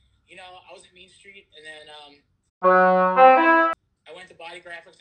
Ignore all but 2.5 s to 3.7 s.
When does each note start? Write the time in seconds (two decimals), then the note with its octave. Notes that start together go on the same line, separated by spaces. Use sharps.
2.63 F#3
3.16 C4
3.36 E4